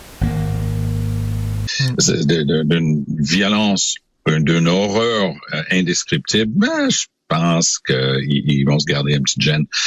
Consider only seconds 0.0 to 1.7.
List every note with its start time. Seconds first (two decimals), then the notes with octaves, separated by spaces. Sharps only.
0.21 G#1 A#3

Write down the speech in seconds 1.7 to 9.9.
Mm. D'une violence, d'une horreur euh, indescriptible. Ben, je pense qu'ils vont se garder un petit gêne.